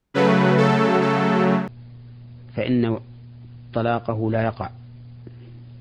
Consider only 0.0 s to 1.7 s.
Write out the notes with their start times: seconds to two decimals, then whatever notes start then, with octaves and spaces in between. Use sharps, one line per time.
0.14 C#3 F#3 A3 B4
0.57 A4
1.01 A4